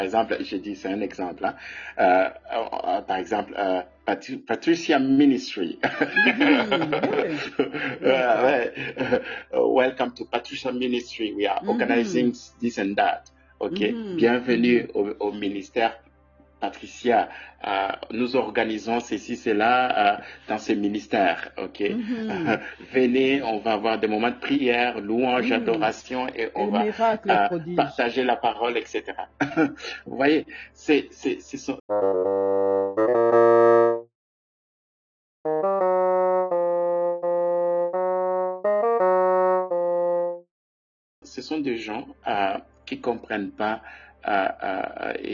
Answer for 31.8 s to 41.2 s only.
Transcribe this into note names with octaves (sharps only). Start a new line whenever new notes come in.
G#2
G2
F#2
G2
A2
B2
A#2
A#2
D#3
G3
F#3
F3
F3
F#3
G#3
A#3
F#3
F3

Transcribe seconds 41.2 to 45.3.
ce sont des gens qui comprennent pas, et,